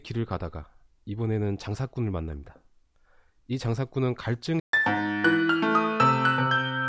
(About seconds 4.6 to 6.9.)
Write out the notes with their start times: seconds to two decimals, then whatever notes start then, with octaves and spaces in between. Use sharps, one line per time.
4.73 A6
4.86 G#2
5.24 E3 F#6
5.49 F6
5.62 A3
5.75 D#6
6.00 C3 E6
6.25 F#6
6.38 C3
6.51 G6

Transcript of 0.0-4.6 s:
길을 가다가 이번에는 장사꾼을 만납니다. 이 장사꾼은 갈증